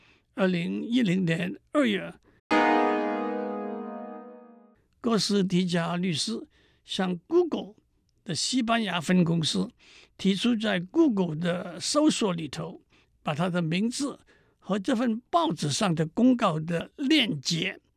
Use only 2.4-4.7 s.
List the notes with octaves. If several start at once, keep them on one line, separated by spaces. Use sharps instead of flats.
G#3 A#3 B3 D#4 G#4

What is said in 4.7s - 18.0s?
哥斯迪加律师 向 Google 西班牙分公司 提出，在 Google 的搜索里头 把他的名字。和这份报纸上的公告的链接